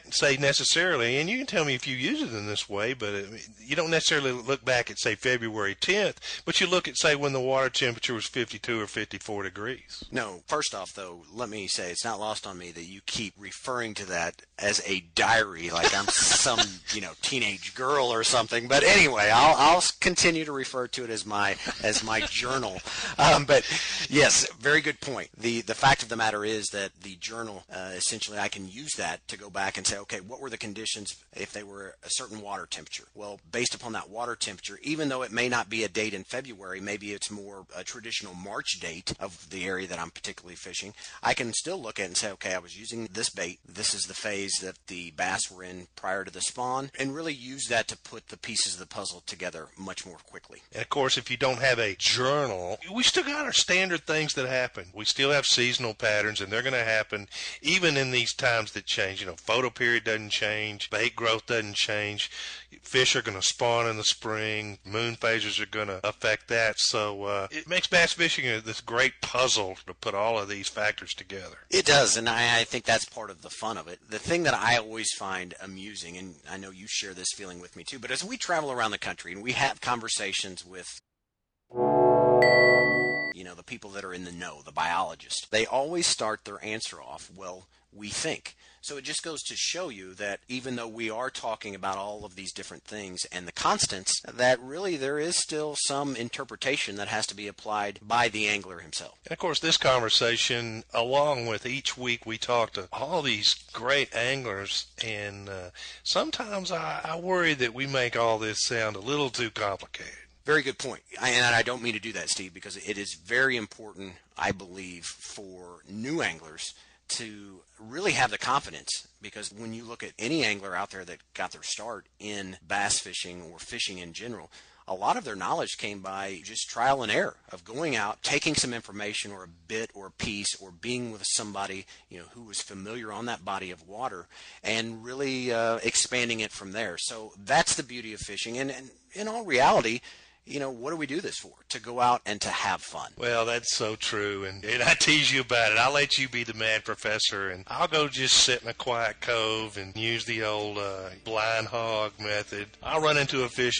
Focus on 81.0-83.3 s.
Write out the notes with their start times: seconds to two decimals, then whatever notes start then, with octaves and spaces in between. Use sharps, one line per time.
81.72 D2 B2
82.42 B6